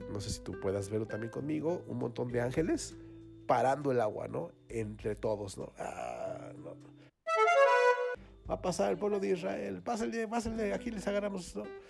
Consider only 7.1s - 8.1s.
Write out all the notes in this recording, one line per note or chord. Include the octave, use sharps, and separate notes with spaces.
E5
A4
F5
C#5
B4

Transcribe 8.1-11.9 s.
Va a pasar el pueblo de Israel, pásenle, pásenle, aquí les agarramos, ¿no?